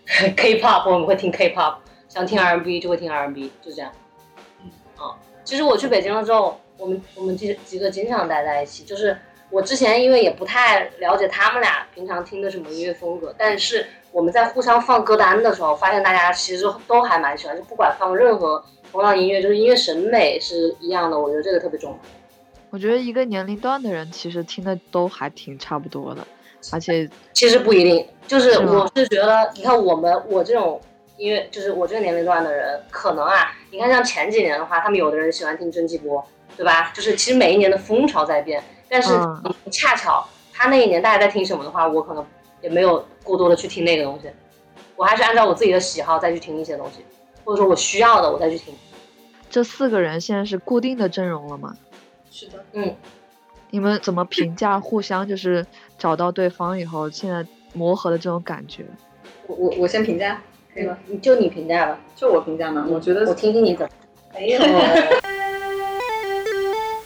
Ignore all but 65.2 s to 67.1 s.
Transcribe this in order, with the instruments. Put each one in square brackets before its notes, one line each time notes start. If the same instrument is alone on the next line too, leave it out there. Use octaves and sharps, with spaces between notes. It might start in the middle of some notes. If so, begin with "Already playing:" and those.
[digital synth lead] G4
B4
A4
G4
A4
G4
A4